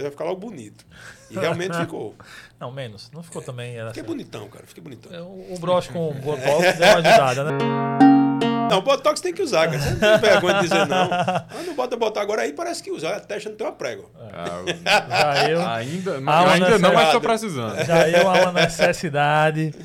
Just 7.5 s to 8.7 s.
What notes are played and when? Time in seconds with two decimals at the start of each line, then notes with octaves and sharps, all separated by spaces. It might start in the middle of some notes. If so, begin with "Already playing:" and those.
Already playing: C#3 A#4
7.60 A#3
8.00 C#4 A#4
8.41 A#3